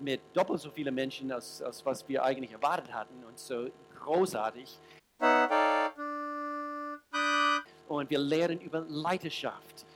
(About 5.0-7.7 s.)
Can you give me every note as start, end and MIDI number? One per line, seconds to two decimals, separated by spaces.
5.22 5.44 59
5.22 5.44 63
5.22 5.44 73
5.22 5.44 76
5.22 5.44 78
5.50 5.86 63
5.50 5.86 69
5.50 5.86 73
5.50 5.86 74
5.50 5.86 77
5.50 5.86 79
5.98 6.94 62
7.14 7.57 62
7.14 7.57 83
7.14 7.57 86
7.14 7.57 87
7.14 7.57 90
7.14 7.57 91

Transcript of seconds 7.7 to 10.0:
Und wir lernen über Leiterschaft.